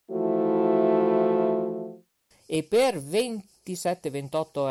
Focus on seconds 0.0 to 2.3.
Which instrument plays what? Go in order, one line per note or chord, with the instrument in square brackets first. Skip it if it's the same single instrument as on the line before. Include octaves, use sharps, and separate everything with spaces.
[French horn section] E3 F3 A3 E4 F#4